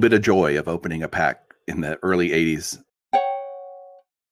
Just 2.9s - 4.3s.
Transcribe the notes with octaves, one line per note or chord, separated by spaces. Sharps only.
C#5 F#5 G5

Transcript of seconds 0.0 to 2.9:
bit of joy of opening a pack in the early 80s,